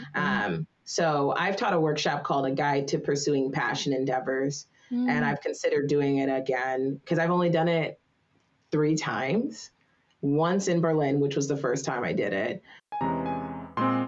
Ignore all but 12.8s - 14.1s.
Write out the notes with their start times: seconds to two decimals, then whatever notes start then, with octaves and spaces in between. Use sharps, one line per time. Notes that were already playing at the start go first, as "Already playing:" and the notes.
12.92 G#5
13.01 E2 C3 E3 G#3 C#4 A#5
13.26 G#5
13.77 A#2 G#3 C4 C6